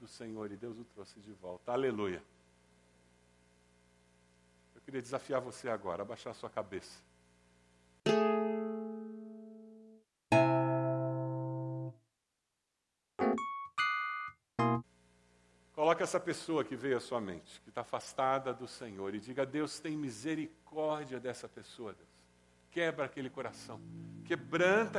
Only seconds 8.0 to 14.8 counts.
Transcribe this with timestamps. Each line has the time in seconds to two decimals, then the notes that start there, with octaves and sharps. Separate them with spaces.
8.06 A3 G#4
10.32 C3 E4 G#5
13.19 A3 A#3 C4 F#4 G#4
13.38 C#6
13.78 D6 D#6 F#6 C7
14.59 B2 A#3 E4 G#5 C6 D#6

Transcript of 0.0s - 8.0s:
do Senhor e Deus o trouxe de volta. Aleluia queria desafiar você agora a baixar a sua cabeça.